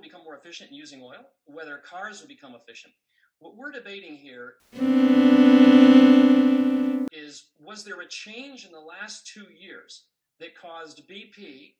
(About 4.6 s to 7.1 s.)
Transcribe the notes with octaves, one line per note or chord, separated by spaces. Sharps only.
B3 C4 D4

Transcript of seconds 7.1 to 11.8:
is was there a change in the last two years that caused BP